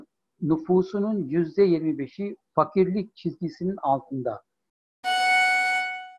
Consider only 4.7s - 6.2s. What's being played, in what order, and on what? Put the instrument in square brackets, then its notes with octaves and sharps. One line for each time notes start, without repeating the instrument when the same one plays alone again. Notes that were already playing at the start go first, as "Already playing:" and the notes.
[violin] F#5